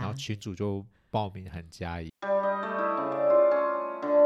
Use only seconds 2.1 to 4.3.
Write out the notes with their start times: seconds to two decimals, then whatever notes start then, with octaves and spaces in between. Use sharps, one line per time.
2.22 G3
2.43 D#5
2.63 A3
2.79 E4
2.97 C#3
3.12 D5
3.30 F4
3.51 C#4
4.02 D3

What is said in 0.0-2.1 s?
然后群主就报名很加一。